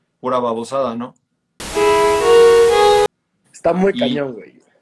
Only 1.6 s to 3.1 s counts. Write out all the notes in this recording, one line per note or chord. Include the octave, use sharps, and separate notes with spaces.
E4 G#4
F#4 A#4
G#4 B4